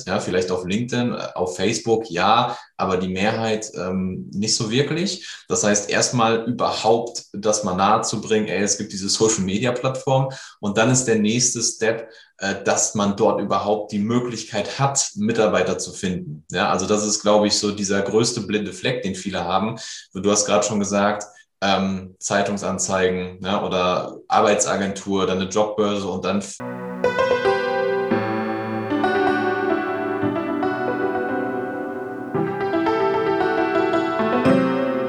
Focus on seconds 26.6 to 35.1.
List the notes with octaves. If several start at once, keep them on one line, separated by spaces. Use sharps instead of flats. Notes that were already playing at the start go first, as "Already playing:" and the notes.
Already playing: B2 F#3 B4
B4
C5
B4
G4
A2 G3
D4
F#4
G4
F#4
E4
B2 G3 D4
E4
E4
F#4
B4
G4
F#4
C4
C3 E3 G3 G4
G4
G4
E4
A4
G4
A4
G4
F#4
E4
E4
E4
A3
B3
C3 F#3 C4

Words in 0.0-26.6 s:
Ja, vielleicht auf LinkedIn, auf Facebook, ja, aber die Mehrheit ähm, nicht so wirklich. Das heißt, erstmal überhaupt das mal nahezubringen, ey, es gibt diese Social Media Plattform und dann ist der nächste Step, äh, dass man dort überhaupt die Möglichkeit hat, Mitarbeiter zu finden. Ja, also das ist, glaube ich, so dieser größte blinde Fleck, den viele haben. Du hast gerade schon gesagt, ähm, Zeitungsanzeigen ne, oder Arbeitsagentur, dann eine Jobbörse und dann